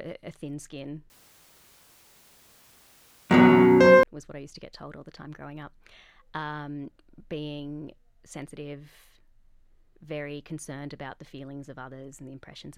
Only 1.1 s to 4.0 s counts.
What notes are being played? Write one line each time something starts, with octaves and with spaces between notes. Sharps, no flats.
F#2 B2 F#3
C5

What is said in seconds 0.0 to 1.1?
a, a thin skin